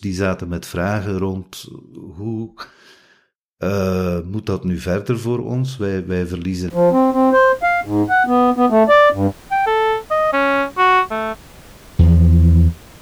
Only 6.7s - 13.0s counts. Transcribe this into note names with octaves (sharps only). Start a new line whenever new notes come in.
F3
C4
C4
C5
F5
G#2
F#5
B3
B3
A3
D5
G2
G5
A4
D#5
C#4
F#4
A3
E2 F3